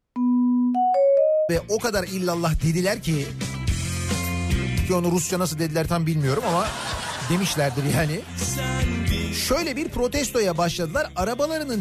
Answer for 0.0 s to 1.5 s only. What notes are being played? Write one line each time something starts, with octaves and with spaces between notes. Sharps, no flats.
B3
F#5
C#5
D#5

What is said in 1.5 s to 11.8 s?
ve o kadar illallah dediler ki Ki onu Rusça nasıl dediler tam bilmiyorum ama demişlerdir yani. Şöyle bir protestoya başladılar. Arabalarının